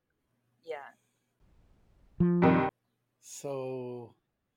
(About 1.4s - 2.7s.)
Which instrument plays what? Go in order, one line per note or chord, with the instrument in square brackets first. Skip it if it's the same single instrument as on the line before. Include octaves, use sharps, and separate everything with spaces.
[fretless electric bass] F3
[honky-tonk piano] G2 C3 D#3